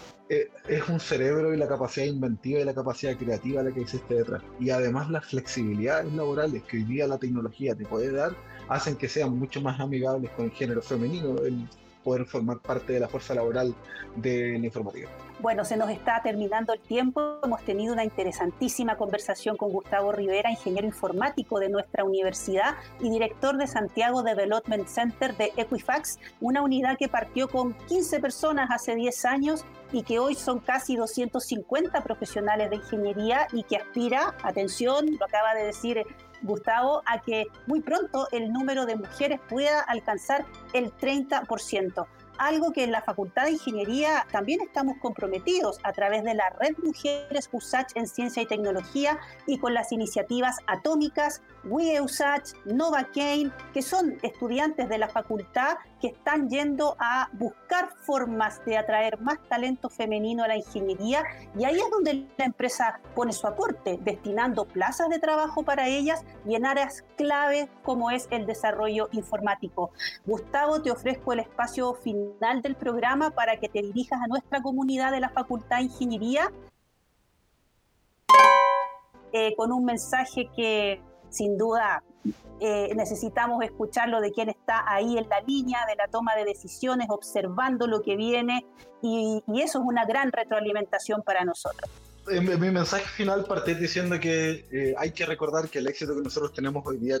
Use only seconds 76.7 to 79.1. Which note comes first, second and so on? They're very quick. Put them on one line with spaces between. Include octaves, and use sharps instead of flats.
C6 C#5 G5 B5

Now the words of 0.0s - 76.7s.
eh, es un cerebro y la capacidad inventiva y la capacidad creativa la que existe detrás. Y además las flexibilidades laborales que hoy día la tecnología te puede dar hacen que sean mucho más amigables con el género femenino, poder formar parte de la fuerza laboral de la informática. Bueno, se nos está terminando el tiempo. Hemos tenido una interesantísima conversación con Gustavo Rivera, ingeniero informático de nuestra universidad y director de Santiago Development Center de Equifax, una unidad que partió con 15 personas hace 10 años y que hoy son casi 250 profesionales de ingeniería y que aspira, atención, lo acaba de decir Gustavo, a que muy pronto el número de mujeres pueda alcanzar el 30% algo que en la Facultad de Ingeniería también estamos comprometidos a través de la Red Mujeres USACH en Ciencia y Tecnología y con las iniciativas atómicas We USACH, Nova Kane, que son estudiantes de la facultad que están yendo a buscar formas de atraer más talento femenino a la ingeniería y ahí es donde la empresa pone su aporte, destinando plazas de trabajo para ellas y en áreas clave como es el desarrollo informático. Gustavo, te ofrezco el espacio final del programa para que te dirijas a nuestra comunidad de la Facultad de Ingeniería